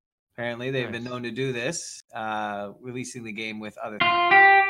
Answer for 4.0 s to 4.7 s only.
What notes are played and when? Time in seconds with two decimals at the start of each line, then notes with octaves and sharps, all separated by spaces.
4.01 F4
4.31 G4